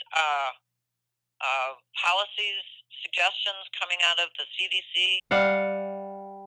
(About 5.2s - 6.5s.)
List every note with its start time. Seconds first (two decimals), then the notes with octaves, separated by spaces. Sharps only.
5.31 G3 F5 F#5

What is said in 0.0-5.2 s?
uh, uh policies suggestions coming out of the CDC,